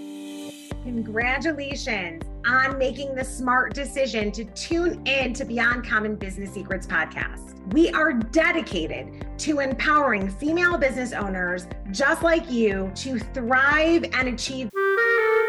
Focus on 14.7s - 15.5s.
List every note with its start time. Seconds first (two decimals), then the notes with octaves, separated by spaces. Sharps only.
14.76 G4
14.97 A#4
15.18 A4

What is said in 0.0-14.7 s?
Congratulations on making the smart decision to tune in to Beyond Common Business Secrets podcast. We are dedicated to empowering female business owners just like you to thrive and achieve